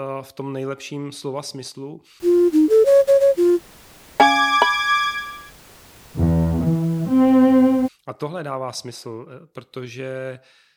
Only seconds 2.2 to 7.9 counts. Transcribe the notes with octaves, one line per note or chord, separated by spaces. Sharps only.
F4
D#4
A4
C#5
C#5
C#5
F4
C#4 F5 G#5 D6 G#6
B5
E2
E3
C4